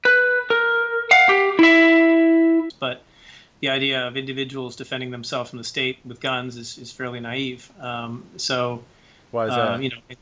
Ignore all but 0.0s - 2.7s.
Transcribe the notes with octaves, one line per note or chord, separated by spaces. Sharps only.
B4
A#4
F5 F#5
G4
E4 E5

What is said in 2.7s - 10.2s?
But the idea of individuals defending themselves from the state with guns is, is fairly naive. Um, so, why is that? Uh, you know,